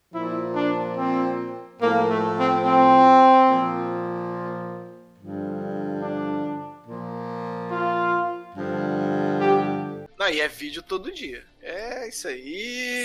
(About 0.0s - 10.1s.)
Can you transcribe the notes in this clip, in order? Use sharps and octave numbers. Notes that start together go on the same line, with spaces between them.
A#2 F3 E4
D4
C4
A2 F3 A#3
A3
C4
C4
A#2 F3
G2 D3 F3
D4
A#2 F3
F4
G2 D3 F3
G4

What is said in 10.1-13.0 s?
Não, e é vídeo todo dia. É isso aí.